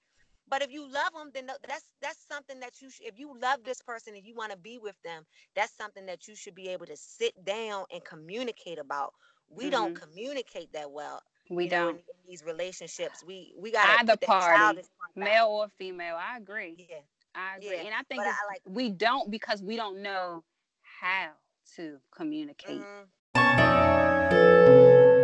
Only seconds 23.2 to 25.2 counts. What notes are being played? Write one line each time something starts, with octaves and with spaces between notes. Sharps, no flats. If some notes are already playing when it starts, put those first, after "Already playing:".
B2 C#4 C#5 A5 C#6
F2 D#4 D5 E5
F3 A4 B4
C3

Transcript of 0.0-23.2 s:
but if you love them, then that's that's something that you if you love this person and you want to be with them, that's something that you should be able to sit down and communicate about. We mm-hmm. don't communicate that well. We don't know, in, in, these relationships. We we got either party, male or female. I agree. Yeah, I agree, yeah. and I think I like we don't because we don't know how to communicate. Mm-hmm.